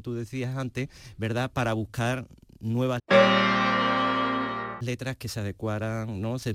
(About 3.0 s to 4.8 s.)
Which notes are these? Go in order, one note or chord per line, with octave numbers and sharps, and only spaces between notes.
A#1 G3 A#3 C4 C#5 D6